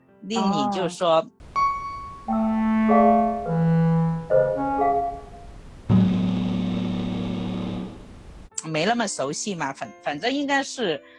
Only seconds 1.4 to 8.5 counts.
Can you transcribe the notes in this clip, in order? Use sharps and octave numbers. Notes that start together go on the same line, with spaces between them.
C#6
A3 G5 E6
G#4 D5 F5
E3 B4
C#3 B4 C5 D#5
C#4
G#4 F5
A2 F#3 G#3 B3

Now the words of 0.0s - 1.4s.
令你就说